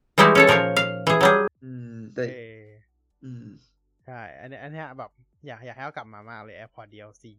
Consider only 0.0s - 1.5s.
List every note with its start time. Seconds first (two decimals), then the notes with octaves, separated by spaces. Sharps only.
0.18 E3 G3 G#3 D#4 E4 F#4
0.35 C#4 A4 C#5
0.47 A#2 F3 A#4 C#5 F5
0.76 F5
1.07 E3 G#4
1.21 F#3 G3 G#4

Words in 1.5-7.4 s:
อืมแต่เอออืมใช่ อันนี้อันเนี้ยแบบ อยากอยากให้เอากลับมามากเลย Airport DLC